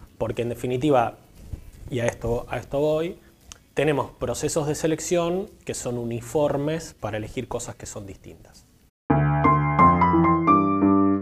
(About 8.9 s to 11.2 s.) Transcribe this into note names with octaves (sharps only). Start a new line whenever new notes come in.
D2
D2 C6
F2 C6
B5
E3
C6
G2 D6
G2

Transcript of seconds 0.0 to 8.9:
porque en definitiva, y a esto, a esto voy, tenemos procesos de selección que son uniformes para elegir cosas que son distintas.